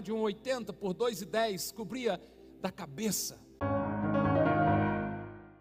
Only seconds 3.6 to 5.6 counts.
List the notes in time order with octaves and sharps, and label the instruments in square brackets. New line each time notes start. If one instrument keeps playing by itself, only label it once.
[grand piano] G#1 C#4
G#2
D#3
C#4
G#1 C#4
D#4
D#3 F4
G#1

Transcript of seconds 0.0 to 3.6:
de 1,80 por 2,10, cobria da cabeça